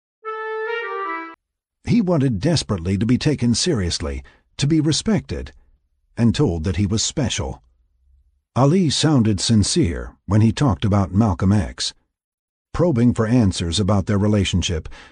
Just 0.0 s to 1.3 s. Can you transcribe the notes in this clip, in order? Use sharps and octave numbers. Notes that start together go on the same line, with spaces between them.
A4
A#4
G4
E4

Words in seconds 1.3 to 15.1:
He wanted desperately to be taken seriously, to be respected, and told that he was special. Ali sounded sincere when he talked about Malcolm X. Probing for answers about their relationship,